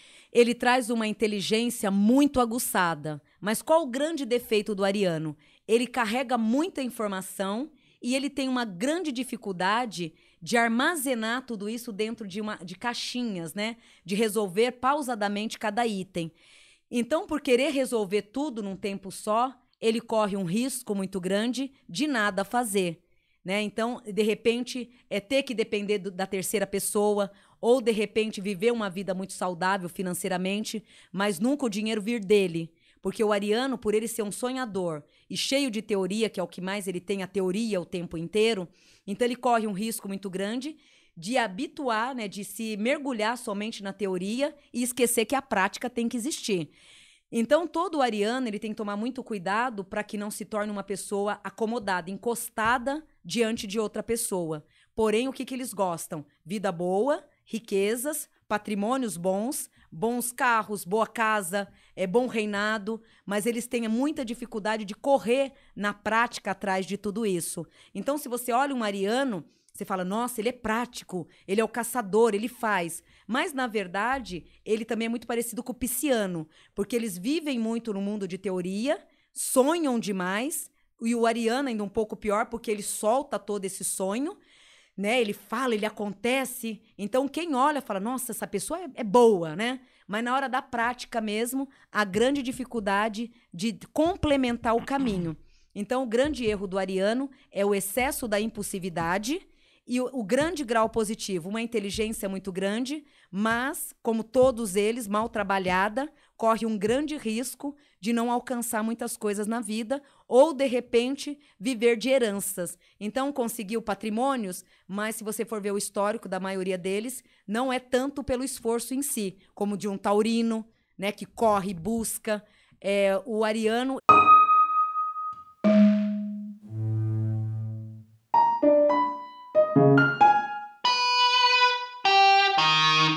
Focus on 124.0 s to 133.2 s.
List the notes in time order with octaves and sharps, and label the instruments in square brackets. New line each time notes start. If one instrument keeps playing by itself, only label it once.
[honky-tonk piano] D#6
[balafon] G#3
[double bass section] A2
[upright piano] A#5
D4
B5
D#5
C#3
F6
G#5
[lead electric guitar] B4
G4
D#3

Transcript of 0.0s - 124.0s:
ele traz uma inteligência muito aguçada. Mas qual o grande defeito do ariano? Ele carrega muita informação e ele tem uma grande dificuldade de armazenar tudo isso dentro de, uma, de caixinhas, né? De resolver pausadamente cada item. Então, por querer resolver tudo num tempo só, ele corre um risco muito grande de nada fazer. Né? Então, de repente, é ter que depender do, da terceira pessoa, ou de repente viver uma vida muito saudável financeiramente, mas nunca o dinheiro vir dele. Porque o ariano, por ele ser um sonhador e cheio de teoria, que é o que mais ele tem, a teoria o tempo inteiro, então ele corre um risco muito grande de habituar, né, de se mergulhar somente na teoria e esquecer que a prática tem que existir. Então, todo ariano ele tem que tomar muito cuidado para que não se torne uma pessoa acomodada, encostada diante de outra pessoa. Porém, o que, que eles gostam? Vida boa, riquezas, patrimônios bons, bons carros, boa casa, é bom reinado, mas eles têm muita dificuldade de correr na prática atrás de tudo isso. Então, se você olha um ariano, você fala, nossa, ele é prático, ele é o caçador, ele faz. Mas, na verdade, ele também é muito parecido com o pisciano, porque eles vivem muito no mundo de teoria, sonham demais, e o ariano ainda um pouco pior, porque ele solta todo esse sonho, né? Ele fala, ele acontece. Então, quem olha fala, nossa, essa pessoa é, é boa, né? Mas na hora da prática mesmo, a grande dificuldade de complementar o caminho. Então, o grande erro do ariano é o excesso da impulsividade e o, o, grande grau positivo, uma inteligência muito grande, mas, como todos eles, mal trabalhada, corre um grande risco de não alcançar muitas coisas na vida ou, de repente, viver de heranças. Então, conseguiu patrimônios, mas se você for ver o histórico da maioria deles, não é tanto pelo esforço em si, como de um taurino, né, que corre, busca. É, o ariano,